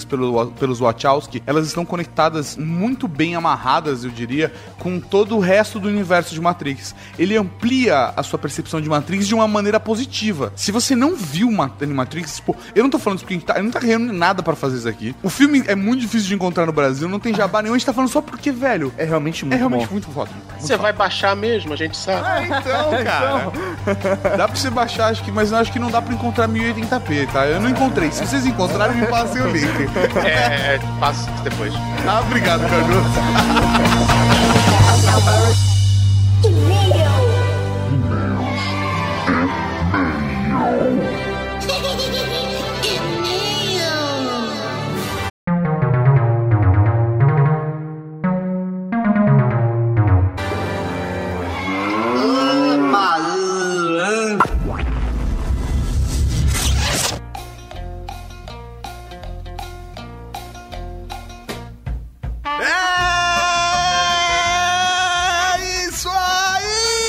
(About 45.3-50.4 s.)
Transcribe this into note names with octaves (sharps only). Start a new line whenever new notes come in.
F3
D#3
B2
B2
C#3
A#2
G#2
F#2
G#2
A#2
C#3
D#3
C#3
D#3
F#3
A#3
G#3
G#3
C#3
B2
A#2
G#2
F#2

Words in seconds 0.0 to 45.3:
pelo, pelos Wachowski, elas estão conectadas muito bem amarradas, eu diria, com todo o resto do universo de Matrix. Ele amplia a sua percepção de Matrix de uma maneira positiva. Se você não viu Animatrix, tipo, eu não tô falando isso porque a gente tá, eu não tá ganhando nada pra fazer isso aqui. O filme é muito difícil de encontrar no Brasil, não tem jabá nenhum, a gente tá falando só porque, velho, É realmente muito é realmente bom. muito foda. Você vai baixar mesmo, a gente sabe. Então, cara. Dá pra você baixar, acho que, mas eu acho que não dá pra encontrar 1080p, tá? Eu não encontrei. Se vocês encontrarem, me passem o link. É, é, passo depois. Ah, obrigado, Carlos.